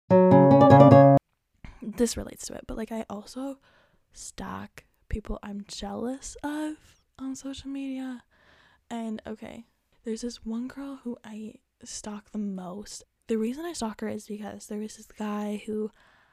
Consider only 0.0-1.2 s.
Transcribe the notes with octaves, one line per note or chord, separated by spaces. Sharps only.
F#3
C#3
C#4
D5
C#3 C#5
D5
C#3 C#5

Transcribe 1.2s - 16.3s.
this relates to it, but like, I also stalk people I'm jealous of on social media. And okay, there's this one girl who I stalk the most. The reason I stalk her is because there was this guy who